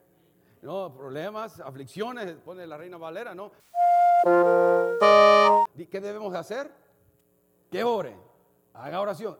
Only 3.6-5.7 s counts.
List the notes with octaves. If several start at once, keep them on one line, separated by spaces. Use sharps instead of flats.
F5
F3 F4
A#4
G#3 D5 D#5
A#5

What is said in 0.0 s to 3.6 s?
no, problemas, aflicciones, pone la reina Valera, ¿no?